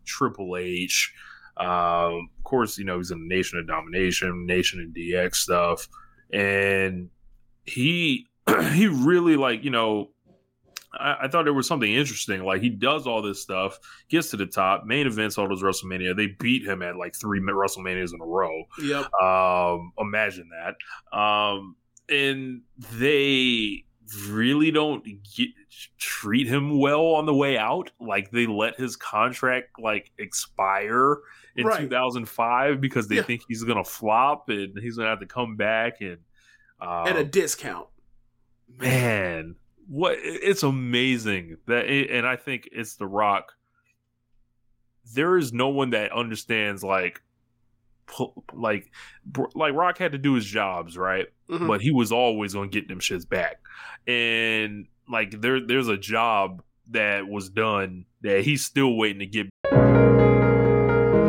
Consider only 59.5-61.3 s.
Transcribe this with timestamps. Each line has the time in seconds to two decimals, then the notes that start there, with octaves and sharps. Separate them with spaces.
59.64 C#5
59.72 B1 B2 G#3 C#4 B4
59.89 G#4
59.95 A#4
60.19 G#4
60.42 A#4
60.65 G#4
60.89 A#4
61.13 E3 G#3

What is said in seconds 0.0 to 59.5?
triple h um, of course you know he's in the nation of domination nation and dx stuff and he he really like you know I, I thought there was something interesting. Like he does all this stuff, gets to the top, main events all those WrestleMania. They beat him at like three WrestleManias in a row. Yep. Um, imagine that. Um, and they really don't get, treat him well on the way out. Like they let his contract like expire in Right. 2005 because they Yeah. think he's gonna flop and he's gonna have to come back and um, At a discount. man what it's amazing that and i think it's the rock there is no one that understands like like like rock had to do his jobs right? Mhm. but he was always gonna get them shits back. And like there there's a job that was done that he's still waiting to get